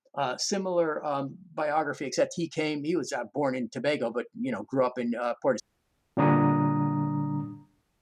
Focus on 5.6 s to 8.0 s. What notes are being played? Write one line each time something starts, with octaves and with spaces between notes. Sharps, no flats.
A#2 D3 G3 D4 A#5 D#6